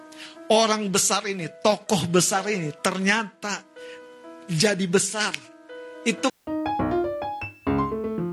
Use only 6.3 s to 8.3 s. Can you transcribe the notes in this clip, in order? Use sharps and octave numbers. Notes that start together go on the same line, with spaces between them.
D#4
G#5
B1
F4
D5
G#5
E7
C#2
C6
A3
A3
F3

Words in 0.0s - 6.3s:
Orang besar ini, tokoh besar ini ternyata jadi besar. Itu